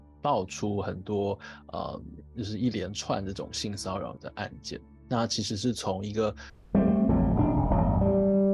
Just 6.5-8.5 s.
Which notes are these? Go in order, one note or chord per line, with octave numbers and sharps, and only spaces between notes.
G3 A3 C4
A1 F2 D3 F#3
D#1 G#2 D4
F1
D1 G1 E2 F#3
G3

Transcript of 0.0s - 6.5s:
爆出很多呃就是一连串这种性骚扰的案件。那其实是从一个